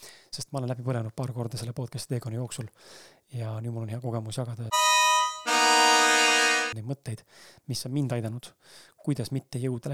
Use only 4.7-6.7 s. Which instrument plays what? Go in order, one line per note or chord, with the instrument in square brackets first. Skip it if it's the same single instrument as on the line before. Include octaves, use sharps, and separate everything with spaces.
[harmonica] D#5 B5
A#3 B3 D#4